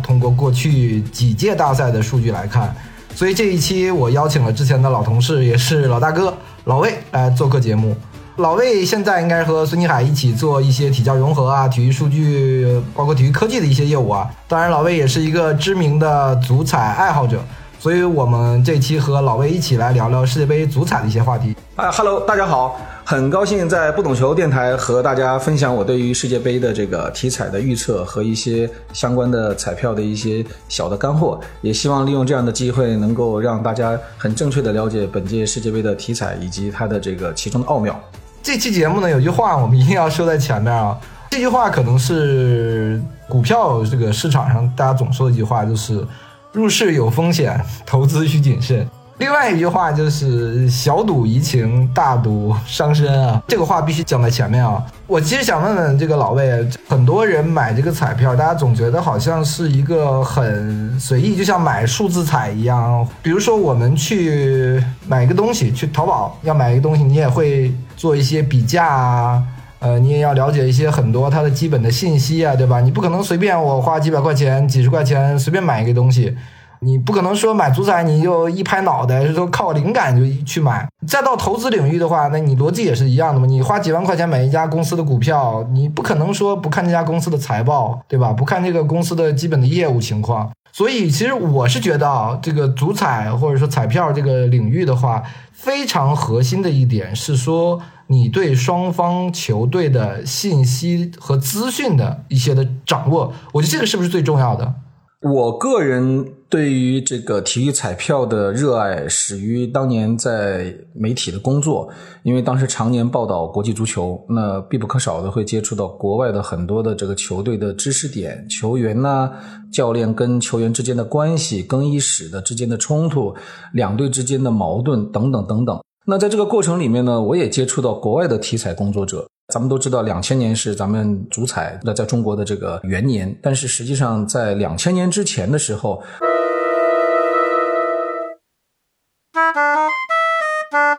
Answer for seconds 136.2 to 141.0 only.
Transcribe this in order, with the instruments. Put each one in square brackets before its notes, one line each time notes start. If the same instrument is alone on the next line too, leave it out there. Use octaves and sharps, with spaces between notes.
[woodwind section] E4 F4 A#4 B4 D#5 E5
[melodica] E4
D4
D#4
C6
E5
D#5
D4